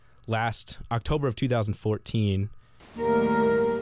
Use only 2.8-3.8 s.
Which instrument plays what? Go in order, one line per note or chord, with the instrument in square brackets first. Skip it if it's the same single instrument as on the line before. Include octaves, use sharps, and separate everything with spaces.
[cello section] D#2 A2 G3 A#4